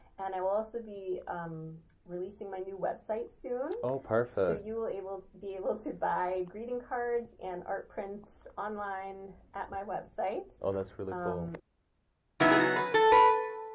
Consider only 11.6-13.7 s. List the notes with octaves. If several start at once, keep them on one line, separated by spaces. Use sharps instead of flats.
C#3 F#3 B3 D#4 E4
G#4
F#4
B4
A4
B4